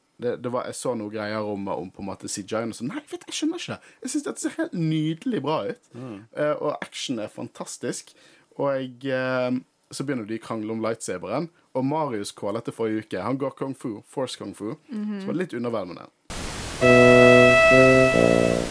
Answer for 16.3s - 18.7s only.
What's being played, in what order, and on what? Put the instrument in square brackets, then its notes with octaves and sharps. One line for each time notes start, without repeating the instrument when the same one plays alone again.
[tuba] B2 [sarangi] E5
[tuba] C3
A#1